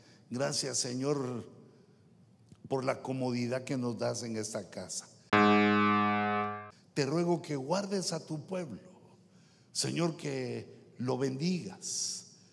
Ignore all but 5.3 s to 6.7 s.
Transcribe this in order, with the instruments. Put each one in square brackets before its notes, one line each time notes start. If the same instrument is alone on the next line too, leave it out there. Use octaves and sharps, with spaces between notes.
[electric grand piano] G#2